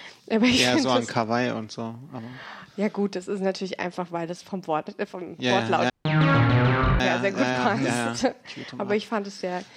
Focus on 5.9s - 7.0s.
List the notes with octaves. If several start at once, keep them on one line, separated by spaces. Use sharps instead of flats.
D#3
C#4
A#2
B2
C3
F#1